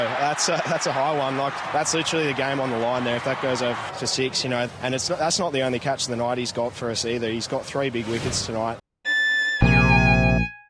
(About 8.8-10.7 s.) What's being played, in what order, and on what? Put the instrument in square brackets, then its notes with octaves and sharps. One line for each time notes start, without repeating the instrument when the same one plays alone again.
[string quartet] A6
[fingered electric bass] A#1 [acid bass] C3 [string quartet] G#5